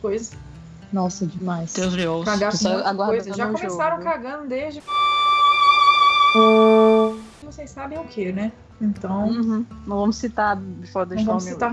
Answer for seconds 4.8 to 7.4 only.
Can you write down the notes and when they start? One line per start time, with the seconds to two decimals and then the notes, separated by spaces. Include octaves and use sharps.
4.91 D6
6.36 A3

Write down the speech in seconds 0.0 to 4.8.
coisa. Nossa, demais. Deus lhe ouça. Coisa. Já começaram jogo. cagando desde